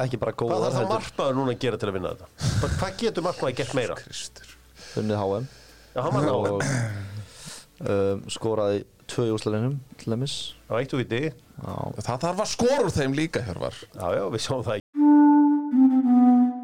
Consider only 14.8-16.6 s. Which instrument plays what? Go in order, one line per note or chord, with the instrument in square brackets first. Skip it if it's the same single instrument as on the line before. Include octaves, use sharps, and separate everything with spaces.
[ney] D4
B3
C4
C4
B3